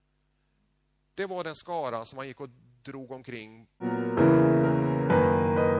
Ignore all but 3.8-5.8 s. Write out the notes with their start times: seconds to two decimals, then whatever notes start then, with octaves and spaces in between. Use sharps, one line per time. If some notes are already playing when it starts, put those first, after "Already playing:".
Already playing: A#2 F#3 B3 A#4
4.17 E2 C#3 E3 A#3 E4
4.64 A#4
5.10 F#2 D#3 A#3 B4
5.56 B4 D#5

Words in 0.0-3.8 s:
Det var den skaran som han gick och drog omkring